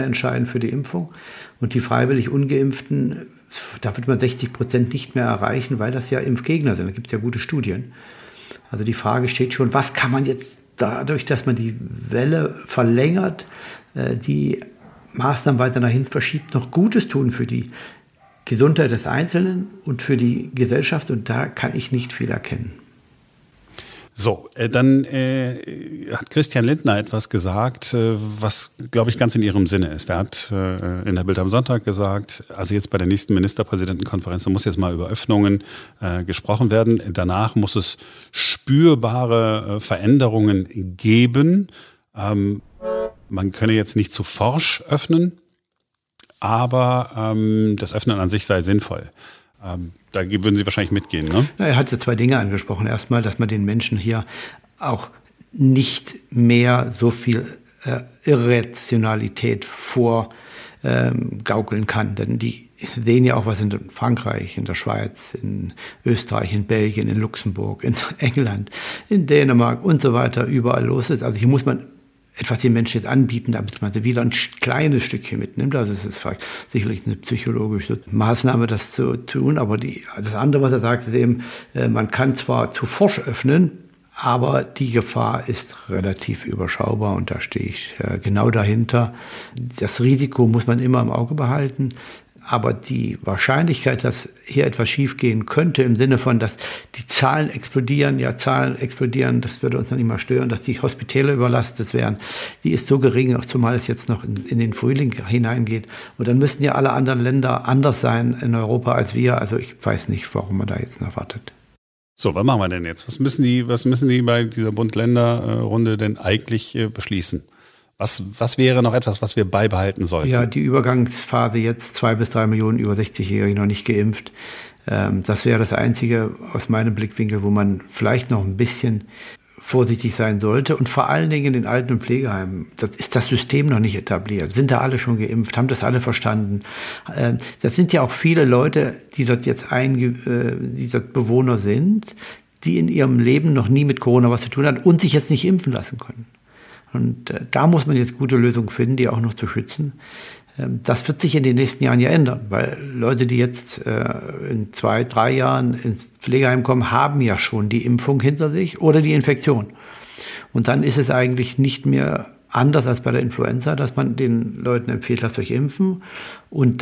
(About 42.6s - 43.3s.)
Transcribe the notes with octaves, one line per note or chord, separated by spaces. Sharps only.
F#3 A3